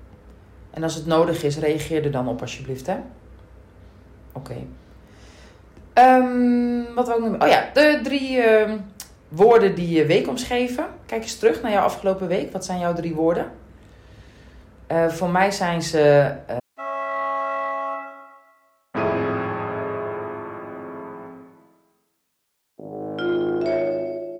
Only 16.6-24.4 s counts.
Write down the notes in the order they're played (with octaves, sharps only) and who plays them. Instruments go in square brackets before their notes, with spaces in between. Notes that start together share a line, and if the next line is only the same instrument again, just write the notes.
[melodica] C#4 E5
[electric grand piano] G#1 F2 A2 E4 G#4 D#7
[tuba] G#1
[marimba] F4
C#5 E5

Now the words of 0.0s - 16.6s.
En als het nodig is, reageer er dan op alsjeblieft, hè? Oké. Um, wat wil ik noemen? Oh ja, de drie uh, woorden die je week omschreven. Kijk eens terug naar jouw afgelopen week. Wat zijn jouw drie woorden? Uh, voor mij zijn ze.